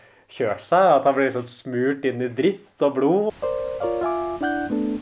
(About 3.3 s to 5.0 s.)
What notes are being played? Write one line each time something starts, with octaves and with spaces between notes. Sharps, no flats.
A#4 C5 D5
F4 A#4 C#5 D5 F5
F4 E5 G#5 D6
D4 E4 D5 F#5 F#6 G6
A3 B3 D4 A4